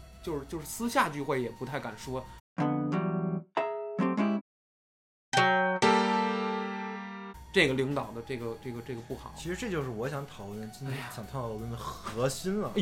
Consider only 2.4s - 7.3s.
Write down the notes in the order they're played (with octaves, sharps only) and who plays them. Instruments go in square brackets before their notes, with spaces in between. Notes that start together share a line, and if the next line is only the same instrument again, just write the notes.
[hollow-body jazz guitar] F2 D3 B3
E2 F#3 G3
G#4 E5 A#5
F#3 A3 C4 G4
G#3 C#4 E4 G4
[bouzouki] F#3 G5
[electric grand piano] G3 A#3 G4 [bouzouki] A4